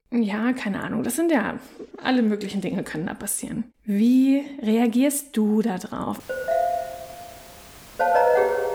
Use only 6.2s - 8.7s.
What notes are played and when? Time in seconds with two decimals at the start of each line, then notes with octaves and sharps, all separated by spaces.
6.29 C5
6.48 E5 F5
7.99 C5 C#5 F5 A5
8.14 B4 C#5 D#5 A#5
8.35 G4 G#4 C#5 F#5